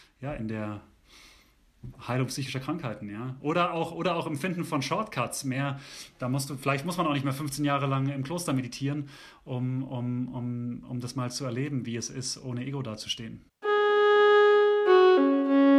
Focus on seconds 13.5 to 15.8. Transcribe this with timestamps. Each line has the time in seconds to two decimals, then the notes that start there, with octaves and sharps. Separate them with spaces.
13.64 G#4
14.86 F#4
15.17 C#4
15.48 C#4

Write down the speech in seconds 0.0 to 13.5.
ja, in der Heilung psychischer Krankheiten, ja. Oder auch, oder auch Empfinden von Shortcuts. Mehr, da musst du, vielleicht muss man auch nicht mehr 15 Jahre lang im Kloster meditieren, um, um, um, um das mal zu erleben, wie es ist, ohne Ego dazustehen.